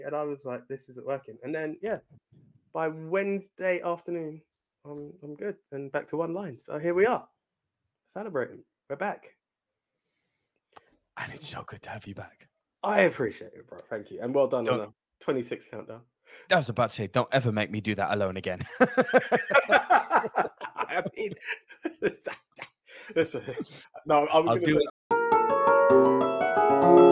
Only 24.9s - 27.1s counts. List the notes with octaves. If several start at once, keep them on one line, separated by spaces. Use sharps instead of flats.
A#4
A4
C#5
A#4
C3
B5
E5
F#5
G#4
C#3
F3
E5